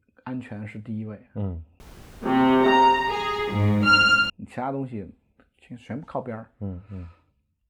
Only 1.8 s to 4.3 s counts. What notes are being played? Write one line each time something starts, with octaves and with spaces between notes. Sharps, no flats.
C3
A#5
G#4
G#2
F6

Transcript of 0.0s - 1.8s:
安全是第一位，嗯